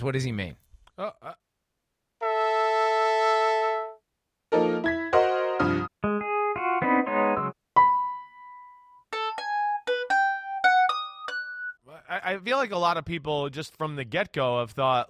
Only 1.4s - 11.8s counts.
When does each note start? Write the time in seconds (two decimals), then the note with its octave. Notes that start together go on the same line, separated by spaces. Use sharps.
2.21 A4 E5
4.52 F3 A#3 D#4 A4 A#4
4.84 E4 G#6 B6
5.13 F#4 A#4 C5 D#5 F#5 C6
5.59 C2 G2 F3 D#6 F6
6.04 G#3
6.21 G#4
6.56 F4 F#4
6.82 B3 C4 D4 D#4 B5
7.06 G#3 B3 D#4 C#5 C6
7.37 C#3 F#3 G#3 C6 E6
7.76 B5
9.13 A4
9.38 G#5
9.87 B4
10.10 G5
10.64 F#5
10.89 D#6
11.28 F#6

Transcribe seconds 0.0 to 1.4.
What does he mean? Uh,